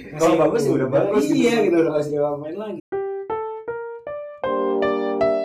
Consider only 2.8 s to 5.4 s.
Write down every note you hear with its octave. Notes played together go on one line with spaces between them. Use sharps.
G4
A4
A#4
D5
G3 A#3 D4 G4 C5
D5
E5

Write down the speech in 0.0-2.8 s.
Kalau bagus ya udah bagus. gitu. iya gitu. udah kasih dia main lagi.